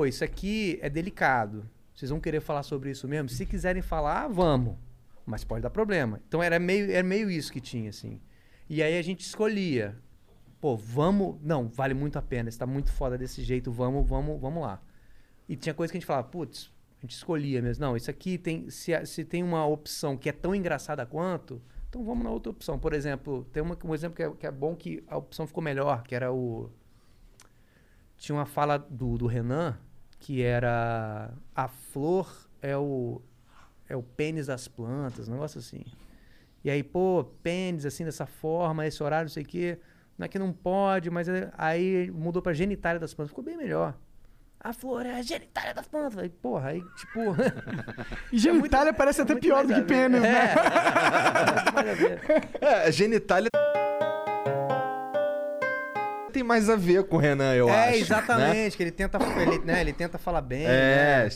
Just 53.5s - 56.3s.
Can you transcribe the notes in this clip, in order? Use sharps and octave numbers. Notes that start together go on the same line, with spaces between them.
D4
G#4
D#4
G#4
C#3
C4
D4
C5
G#4